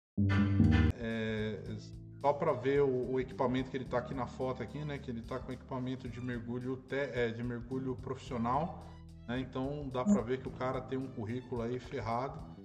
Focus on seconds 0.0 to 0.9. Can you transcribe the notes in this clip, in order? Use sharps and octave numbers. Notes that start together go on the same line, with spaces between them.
G2
G2
D#2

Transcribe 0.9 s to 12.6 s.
É, só para ver o, o equipamento que ele está aqui na foto aqui, né? Que ele está com equipamento de mergulho te- é, de mergulho profissional, né? Então dá para ver que o cara tem um currículo aí ferrado,